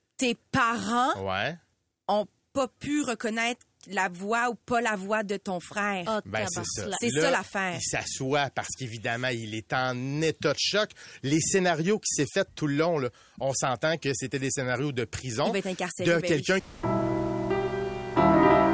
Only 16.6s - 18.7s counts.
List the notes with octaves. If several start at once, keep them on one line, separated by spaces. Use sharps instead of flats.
B1 B2 G3 E4
G4
D#2 C#3 G3 E4
D#4
G4
E4